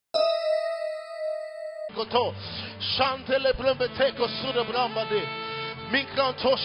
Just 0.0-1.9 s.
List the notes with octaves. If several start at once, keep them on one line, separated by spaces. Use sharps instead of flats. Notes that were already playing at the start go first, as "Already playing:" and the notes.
D#5 E5